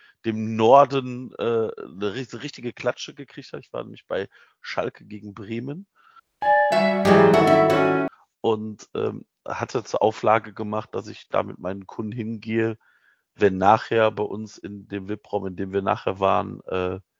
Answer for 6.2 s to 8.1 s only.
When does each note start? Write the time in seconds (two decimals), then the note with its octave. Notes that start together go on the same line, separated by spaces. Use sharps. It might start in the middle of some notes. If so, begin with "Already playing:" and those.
6.42 D5 G#5
6.72 G3 F#4 E5
7.05 F#2 E3 F#3 G#3 G4 G#4
7.34 D#3 E4 F#4 A4
7.47 E4 E5
7.70 C#4 F#4 C#5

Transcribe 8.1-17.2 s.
und ähm, hatte zur Auflage gemacht, dass ich da mit meinen Kunden hingehe, wenn nachher bei uns in dem VIP-Raum, in dem wir nachher waren, äh,